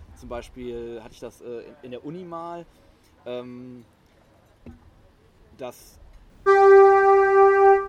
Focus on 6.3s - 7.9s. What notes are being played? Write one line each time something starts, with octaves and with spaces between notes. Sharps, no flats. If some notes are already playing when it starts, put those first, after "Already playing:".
G4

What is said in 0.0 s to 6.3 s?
zum Beispiel, hatte ich das äh, in, in, der Uni mal, ähm, dass